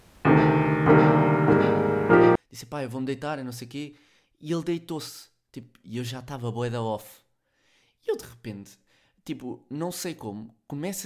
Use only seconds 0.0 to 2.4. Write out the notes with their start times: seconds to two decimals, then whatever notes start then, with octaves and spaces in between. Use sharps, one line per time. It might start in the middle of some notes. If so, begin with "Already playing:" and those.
0.25 D2 C3 D#3
0.86 D2 C3 D#3 G3 A#3
1.48 G#2 G3 A#3
2.09 A#2 F3 A#3 D#4 G4